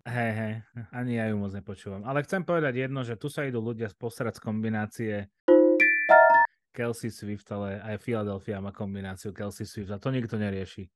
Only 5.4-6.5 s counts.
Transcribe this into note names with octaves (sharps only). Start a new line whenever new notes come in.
D#4 F4 C5
A6 B6 D7
D#5 E5 F#5 A#5 F6 A6
A#5 A6